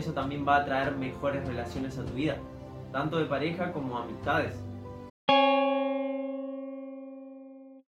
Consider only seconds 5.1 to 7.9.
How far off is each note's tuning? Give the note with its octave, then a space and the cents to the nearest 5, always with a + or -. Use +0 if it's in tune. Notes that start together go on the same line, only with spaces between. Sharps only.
C4 +35 C#5 +0 G#5 +0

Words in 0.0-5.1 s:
eso también va a traer mejores relaciones a tu vida, tanto de pareja como amistades.